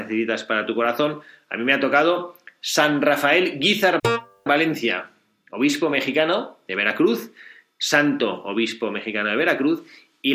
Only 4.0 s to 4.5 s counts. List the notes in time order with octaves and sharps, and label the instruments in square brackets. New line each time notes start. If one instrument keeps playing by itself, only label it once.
[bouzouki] A#3